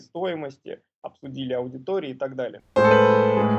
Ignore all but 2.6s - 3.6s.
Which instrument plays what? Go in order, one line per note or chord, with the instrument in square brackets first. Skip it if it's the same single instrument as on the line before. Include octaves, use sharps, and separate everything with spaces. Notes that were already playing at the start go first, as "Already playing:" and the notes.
[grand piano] A2 G#3 C5
A4
B4
A2 G#3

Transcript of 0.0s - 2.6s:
стоимости, обсудили аудитории и так далее.